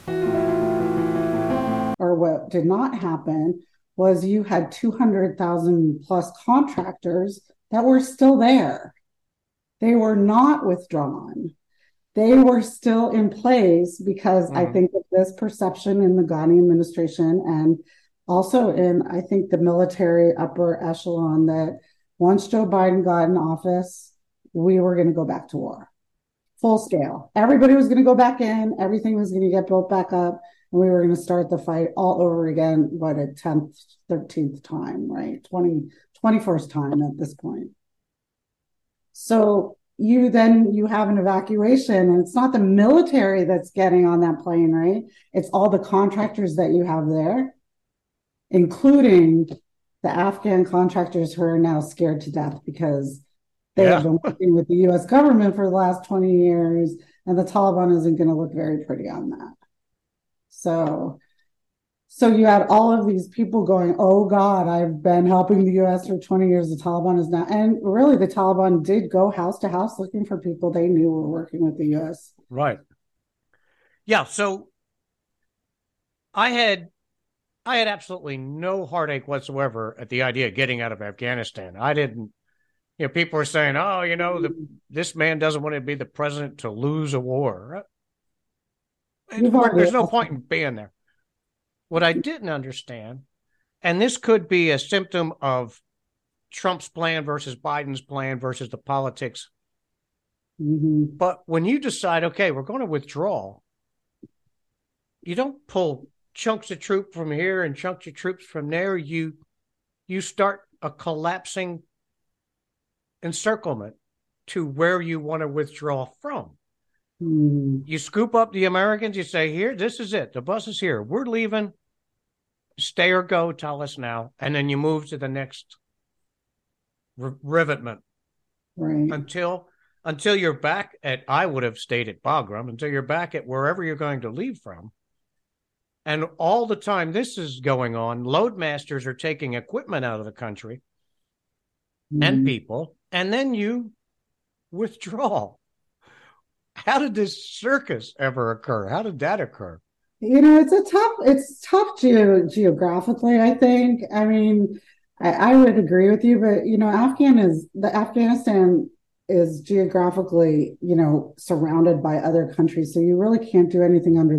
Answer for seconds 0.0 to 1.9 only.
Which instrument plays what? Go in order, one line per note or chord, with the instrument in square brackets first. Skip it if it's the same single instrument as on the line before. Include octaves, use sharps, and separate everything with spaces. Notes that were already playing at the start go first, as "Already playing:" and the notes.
[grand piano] E3 F#4
A2 F4
E4
E3 F4
A2
E3
E3
E3
A2
A2 C4
A2